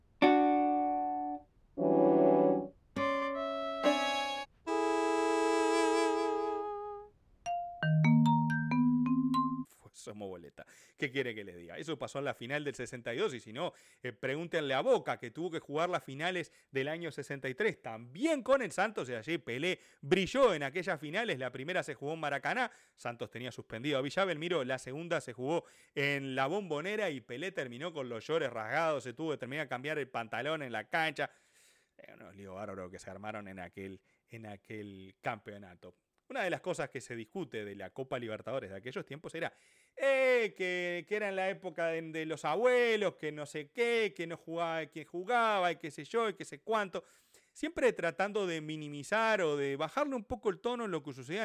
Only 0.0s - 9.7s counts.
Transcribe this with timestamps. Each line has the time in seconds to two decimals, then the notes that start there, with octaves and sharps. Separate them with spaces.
0.22 D4 F#4
1.78 E3 F#3 G3 C#4 D4 E4
2.96 C#4 D5 C6
3.36 E5
3.84 C4 D4 C#5 D5 G#5
4.67 E4 G#4 A4
7.46 F5
7.83 D#3
8.05 A#3
8.26 A#5
8.50 G6
8.71 B3
9.06 C4
9.34 C6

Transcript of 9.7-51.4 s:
somos boleta. ¿Qué quiere que le diga? Eso pasó en la final del 62 y si no, eh, pregúntenle a Boca que tuvo que jugar las finales del año 63 también con el Santos y allí Pelé brilló en aquellas finales. La primera se jugó en Maracaná, Santos tenía suspendido a Villavelmiro, la segunda se jugó en la Bombonera y Pelé terminó con los llores rasgados, se tuvo que terminar a cambiar el pantalón en la cancha. Eh, unos líos bárbaros que se armaron en aquel, en aquel campeonato. Una de las cosas que se discute de la Copa Libertadores de aquellos tiempos era eh, que, era en la época de, los abuelos, que no sé qué, que no jugaba, que jugaba, y qué sé yo, y qué sé cuánto. Siempre tratando de minimizar o de bajarle un poco el tono en lo que sucedía